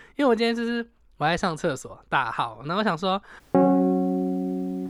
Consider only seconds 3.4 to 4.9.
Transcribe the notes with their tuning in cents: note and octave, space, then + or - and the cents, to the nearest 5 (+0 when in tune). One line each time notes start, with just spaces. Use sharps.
F#3 +15 C#4 -25 F#4 +0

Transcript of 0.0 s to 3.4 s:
因为我今天就是我在上厕所大号，然后我想说，